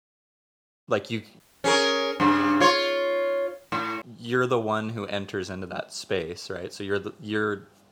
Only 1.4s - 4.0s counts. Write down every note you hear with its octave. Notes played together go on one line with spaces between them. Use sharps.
C#4 G#4 A#4
G2 C#3
F4 C#5
A2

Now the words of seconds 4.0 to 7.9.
you're the one who enters into that space, right? So you're the your